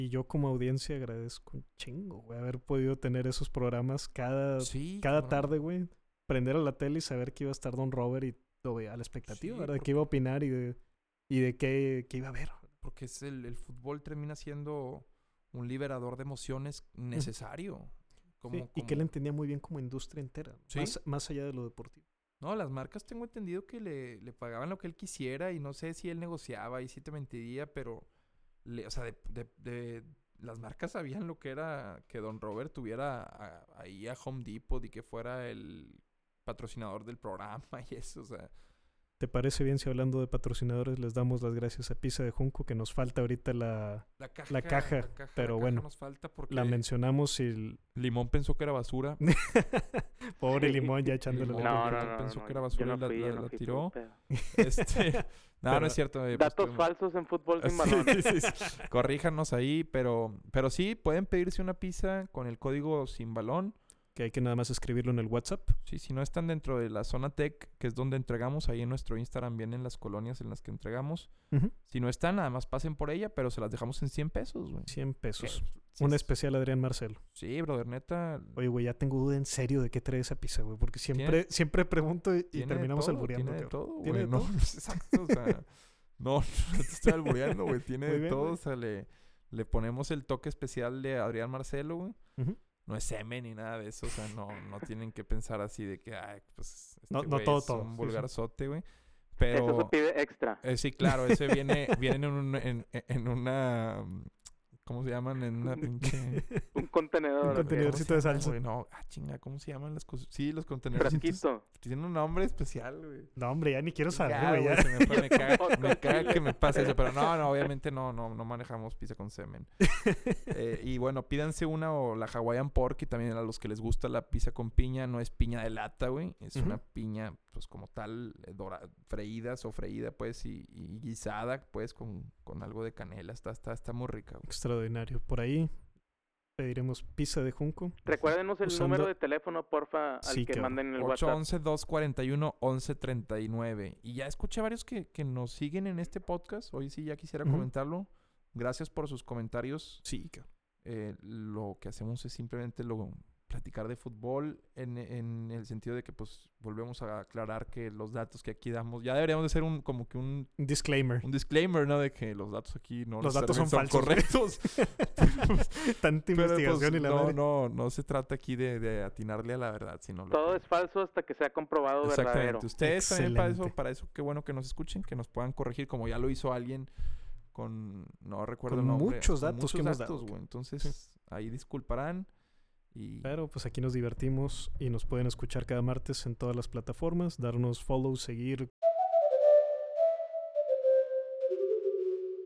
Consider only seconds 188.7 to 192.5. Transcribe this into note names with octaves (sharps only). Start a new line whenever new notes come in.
E5
F#5
E5
D5
C5
D5
E5
D5
C5
C5
C5
F#4
G4
A4
G4
F#4